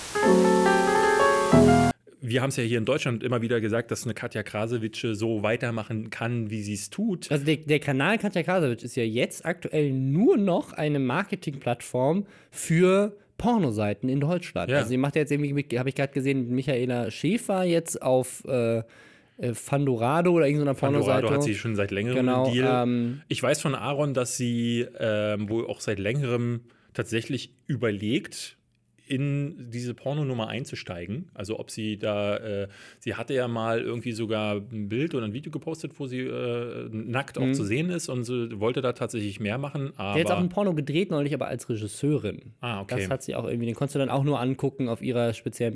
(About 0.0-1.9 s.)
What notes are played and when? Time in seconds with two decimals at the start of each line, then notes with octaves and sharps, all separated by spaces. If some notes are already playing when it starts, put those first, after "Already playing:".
0.15 G#4
0.23 F#3 A3 C4 A4
0.44 A4
0.66 G4
0.87 G#4
0.95 A4
1.03 G#4
1.20 C#5
1.52 E2 B2 G#3 E5
1.68 F5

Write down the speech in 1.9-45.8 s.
wir haben es ja hier in Deutschland immer wieder gesagt, dass eine Katja Krasowitsch so weitermachen kann, wie sie es tut. Also der, der, Kanal Katja Krasowitsch ist ja jetzt aktuell nur noch eine Marketingplattform für Pornoseiten in Deutschland. Ja. Also sie macht jetzt irgendwie, habe ich gerade gesehen, Michaela Schäfer jetzt auf äh, äh Fandorado oder irgendeiner Pornoseite. Fandorado hat sie schon seit längerem genau, einen Deal. Ähm, ich weiß von Aaron, dass sie ähm, wohl auch seit längerem tatsächlich überlegt, in diese Pornonummer einzusteigen. Also ob sie da, äh, sie hatte ja mal irgendwie sogar ein Bild oder ein Video gepostet, wo sie äh, nackt auch mhm. zu sehen ist und sie wollte da tatsächlich mehr machen. Aber sie hat auch ein Porno gedreht neulich, aber als Regisseurin. Ah, okay. Das hat sie auch irgendwie, den konntest du dann auch nur angucken auf ihrer speziellen